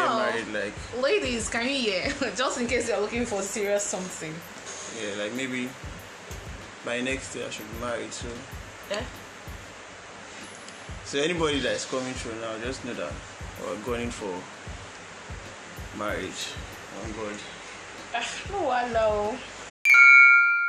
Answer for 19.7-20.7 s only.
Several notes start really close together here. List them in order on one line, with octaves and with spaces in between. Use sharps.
D7 C#7 F6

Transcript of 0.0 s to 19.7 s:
to get married, like Ladies, can you hear? Just in case you're looking for serious something. Yeah, like maybe by next year I should be married. So, Yeah. so anybody that is coming through now, just know that we're going for marriage. On God. Oh, hello.